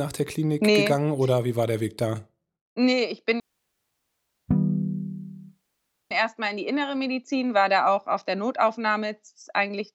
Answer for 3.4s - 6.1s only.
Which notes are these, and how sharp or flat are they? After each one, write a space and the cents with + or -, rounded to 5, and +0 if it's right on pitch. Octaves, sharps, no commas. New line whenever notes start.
D#3 +0 G3 -40 B3 -20